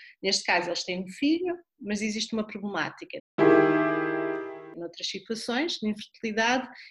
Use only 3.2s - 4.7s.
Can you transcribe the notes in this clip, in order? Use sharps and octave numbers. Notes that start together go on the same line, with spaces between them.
D#3 E4 G4 G#4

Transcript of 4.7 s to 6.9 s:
Noutras situações, de infertilidade,